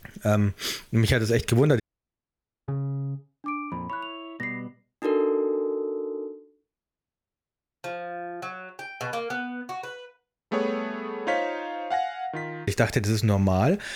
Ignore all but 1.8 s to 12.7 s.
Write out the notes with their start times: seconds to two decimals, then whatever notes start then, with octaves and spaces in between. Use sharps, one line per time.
2.68 C#3
3.44 D4 D6 D7
3.72 F2 A#2 B5
3.90 E4 C#5 B5 F#6
4.02 F7
4.40 B2 G3 B3 A#6 C7
5.02 D4 D#4 F#4 A4 A#4
7.84 F3
8.42 F#3
8.79 G5
9.01 B2
9.13 A#3
9.30 B3
9.69 F#4
9.83 B4
10.51 G3 A3 B3 G#4 C#5
11.27 D#4 F4 C5 C#5 F5 B6
11.91 F5 F#5 G#5 A#6
12.33 D#3 F4 B6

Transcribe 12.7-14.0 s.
Ich dachte, das ist normal.